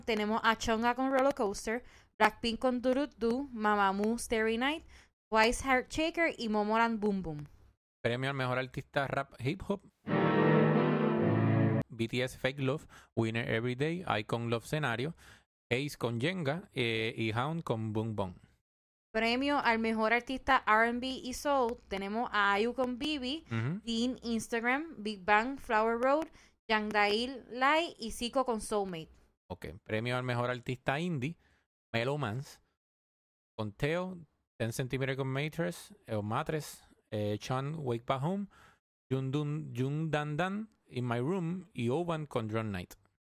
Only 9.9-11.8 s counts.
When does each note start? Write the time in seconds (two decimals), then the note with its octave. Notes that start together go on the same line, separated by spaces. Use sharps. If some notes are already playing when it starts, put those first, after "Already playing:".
10.07 A#2 D#3 E3 G3 A3 A#3
10.71 G3 A3 B3 F4
11.17 A2 C#3 E3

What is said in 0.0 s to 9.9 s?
Tenemos a Chonga con Roller Coaster. Blackpink con Durut Du. Mamamoo Starry Night. Twice Heart Shaker. Y Momoran Boom Boom. Premio al mejor artista rap hip hop.